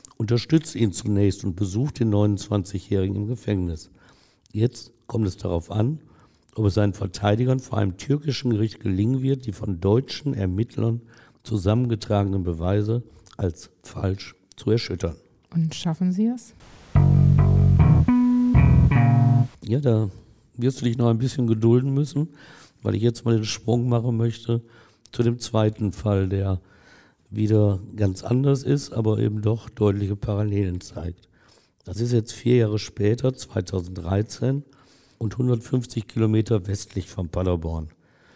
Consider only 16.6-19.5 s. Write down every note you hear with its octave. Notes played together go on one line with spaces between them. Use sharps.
F#1
F#1
D#1 E2 D3 D#3
B3
B1 E2 C#3
A#2 C#3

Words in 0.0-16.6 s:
unterstützt ihn zunächst und besucht den 29-Jährigen im Gefängnis. Jetzt kommt es darauf an, ob es seinen Verteidigern vor einem türkischen Gericht gelingen wird, die von deutschen Ermittlern zusammengetragenen Beweise als falsch zu erschüttern. Und schaffen Sie es?